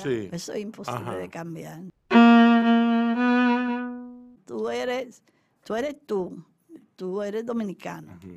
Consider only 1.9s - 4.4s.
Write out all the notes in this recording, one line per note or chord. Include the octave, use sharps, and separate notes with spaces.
A#3
A#3
B3